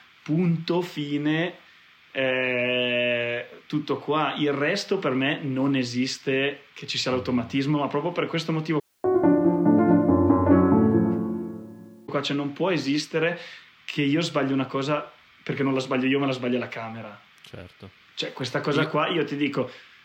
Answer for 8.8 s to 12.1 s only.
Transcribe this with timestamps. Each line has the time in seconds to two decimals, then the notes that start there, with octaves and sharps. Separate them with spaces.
9.04 F#4
9.14 F4
9.23 F3 D4
9.44 F3
9.65 A2 D4
9.78 F4
9.87 F3 D4
10.08 F#2
10.29 F#2
10.46 D4
10.51 F#3 C#4
10.72 A2
10.93 F3